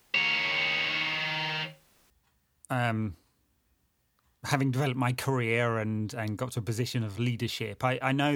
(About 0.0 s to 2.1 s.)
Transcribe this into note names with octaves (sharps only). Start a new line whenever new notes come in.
D#3 C#5